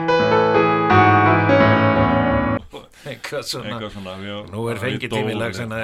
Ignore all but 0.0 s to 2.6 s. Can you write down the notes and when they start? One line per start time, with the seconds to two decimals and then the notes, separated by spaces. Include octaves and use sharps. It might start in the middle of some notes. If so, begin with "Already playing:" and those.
Already playing: E3
0.08 B4
0.20 A2
0.31 A4
0.54 E3 G#4
0.90 G#2 F#4
1.26 E3 E4
1.49 C#4
1.60 A2
1.73 C#4
1.96 E2 C#4
2.12 C#4
2.20 D4
2.31 E2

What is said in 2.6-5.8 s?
Eitthvað svona. Eitthvað svona við, Nú er fengitími dóum lagsins að við.